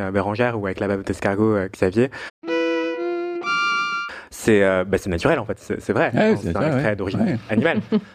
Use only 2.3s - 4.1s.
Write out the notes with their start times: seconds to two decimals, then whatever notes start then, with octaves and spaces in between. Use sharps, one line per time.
2.45 E4 B4
2.97 F4
3.44 D6 F6